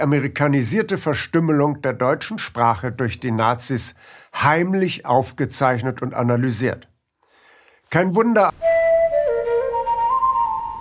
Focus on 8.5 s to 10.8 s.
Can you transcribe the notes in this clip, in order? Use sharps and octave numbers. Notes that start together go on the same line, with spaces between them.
E5
D5
A#4
A#4
C5
A#5
A#5
A#5
C6
C6
A#5
A5
A#5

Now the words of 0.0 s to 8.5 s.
amerikanisierte Verstümmelung der deutschen Sprache durch die Nazis heimlich aufgezeichnet und analysiert. Kein Wunder